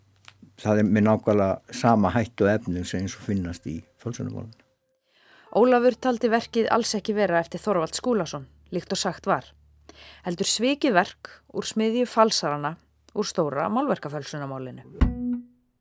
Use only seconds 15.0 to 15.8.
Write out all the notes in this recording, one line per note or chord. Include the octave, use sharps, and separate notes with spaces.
B3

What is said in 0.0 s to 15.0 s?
það er með nákvæmlega sama hættu og efnum sem eins og finnast í falsunumólun. Ólafur taldi verkið alls ekki vera eftir Þorvald Skúlason, líkt og sagt var. Heldur svikið verk úr smiðju falsarana úr stóra málverkafölsunamálinu.